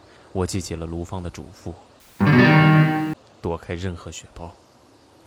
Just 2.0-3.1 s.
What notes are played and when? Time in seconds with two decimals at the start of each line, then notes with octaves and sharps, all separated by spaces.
2.21 G2
2.27 D3
2.33 B2
2.39 G3
2.45 D#3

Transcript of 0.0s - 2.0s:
我记起了卢芳的嘱咐，